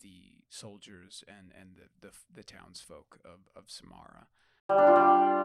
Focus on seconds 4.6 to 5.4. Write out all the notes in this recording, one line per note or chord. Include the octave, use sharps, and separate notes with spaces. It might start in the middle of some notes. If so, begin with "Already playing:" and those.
G3
D4
F4
G3